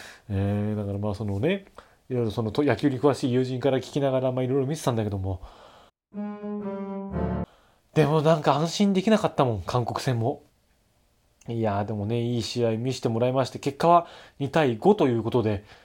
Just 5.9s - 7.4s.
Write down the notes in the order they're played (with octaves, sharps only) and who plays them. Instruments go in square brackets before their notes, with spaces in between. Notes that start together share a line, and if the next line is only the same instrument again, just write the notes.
[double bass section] G#3
G3
A#1 D#2 D3 F3 F#3 A3